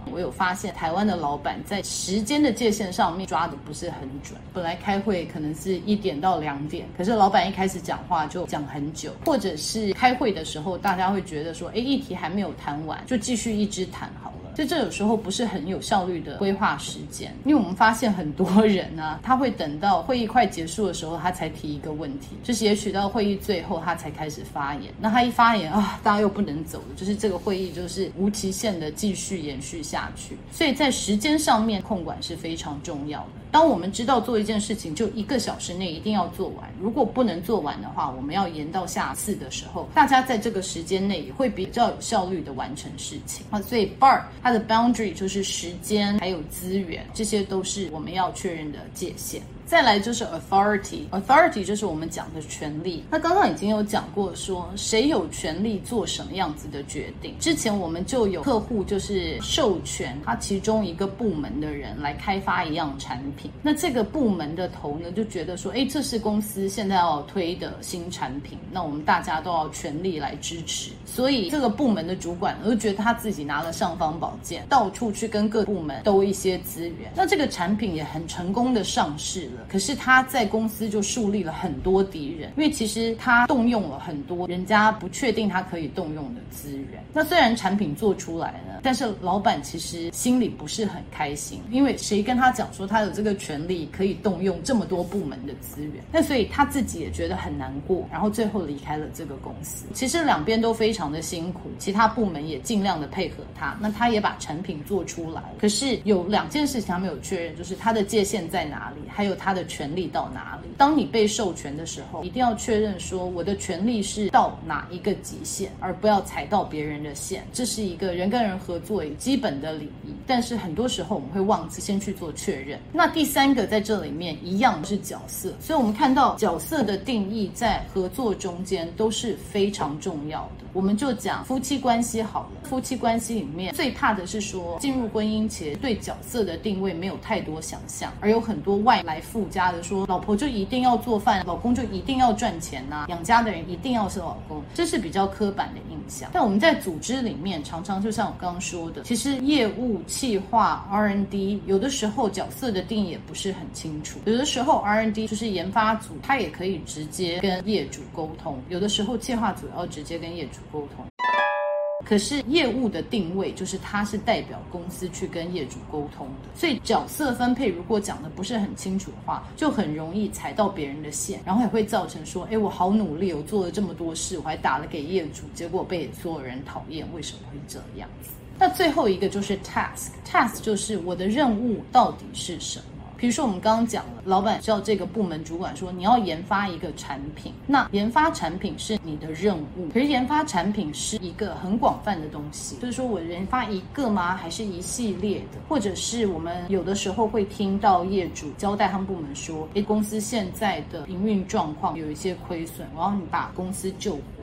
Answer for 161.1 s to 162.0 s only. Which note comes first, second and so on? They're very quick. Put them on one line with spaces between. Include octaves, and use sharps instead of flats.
B5 A5 E5 D5 G#5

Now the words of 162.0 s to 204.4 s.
可是业务的定位就是他是代表公司去跟业主沟通的，所以角色分配如果讲的不是很清楚的话，就很容易踩到别人的线，然后也会造成说，哎，我好努力，我做了这么多事，我还打了给业主，结果被所有人讨厌，为什么会这样子？那最后一个就是 task，task 就是我的任务到底是什么？比如说，我们刚刚讲了，老板叫这个部门主管说，你要研发一个产品，那研发产品是你的任务。可是研发产品是一个很广泛的东西，就是说我研发一个吗？还是一系列的？或者是我们有的时候会听到业主交代他们部门说，诶，公司现在的营运状况有一些亏损，然后你把公司救活，